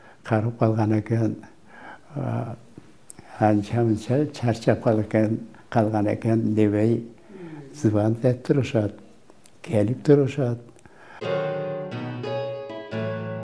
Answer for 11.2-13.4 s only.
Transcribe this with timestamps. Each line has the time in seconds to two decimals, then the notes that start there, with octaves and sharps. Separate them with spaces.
11.21 D3 D#3 F#3 F#4 G#4 C5
11.91 B2 B3 D#4
12.23 G#4 A#4 C#5
12.69 E4
12.91 A2 E3 F#3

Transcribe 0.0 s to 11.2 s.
карып калган экен э, анча мынча чарчап калган экен дебей этип турушат келип турушат.